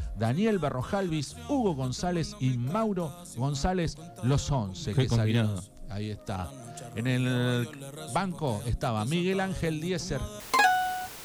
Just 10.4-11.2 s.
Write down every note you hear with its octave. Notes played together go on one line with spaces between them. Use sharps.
C6
G#5
F#5